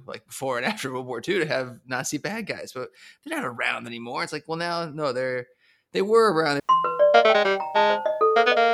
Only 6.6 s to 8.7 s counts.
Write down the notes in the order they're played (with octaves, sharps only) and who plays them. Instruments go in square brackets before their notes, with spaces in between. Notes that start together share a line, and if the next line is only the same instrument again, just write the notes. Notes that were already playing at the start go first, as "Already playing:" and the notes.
[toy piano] C6
B4
D5
[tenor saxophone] A#3 [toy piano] D#5
[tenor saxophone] A3
[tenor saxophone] G#3 [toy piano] G5
[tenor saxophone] G3 [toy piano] G5
[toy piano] A#5
[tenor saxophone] G#3 [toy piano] A5
[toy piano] C5
D#5
A4
[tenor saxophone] A#3 [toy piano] C5
[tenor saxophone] B3
[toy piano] D#5
[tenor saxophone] A#3